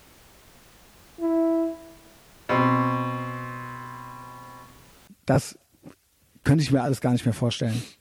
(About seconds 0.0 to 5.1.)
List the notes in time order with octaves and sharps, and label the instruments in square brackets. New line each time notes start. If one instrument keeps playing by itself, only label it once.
[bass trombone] E4
[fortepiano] B2 C4